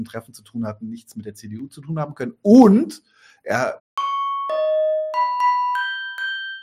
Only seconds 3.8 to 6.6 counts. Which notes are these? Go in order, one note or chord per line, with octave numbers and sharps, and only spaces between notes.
C#6
D#5
B5
B5
G6
G6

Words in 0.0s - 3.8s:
Treffen zu tun hatten, nichts mit der CDU zu tun haben können. Und er